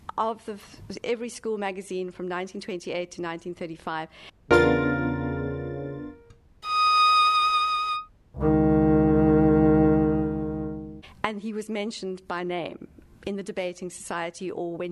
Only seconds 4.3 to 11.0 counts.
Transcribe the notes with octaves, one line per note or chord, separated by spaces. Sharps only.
E2 C#3 B3 D4 F4 A#4 A6
D#6
C#2 D#3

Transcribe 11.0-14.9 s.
and he was mentioned by name in the debating society or when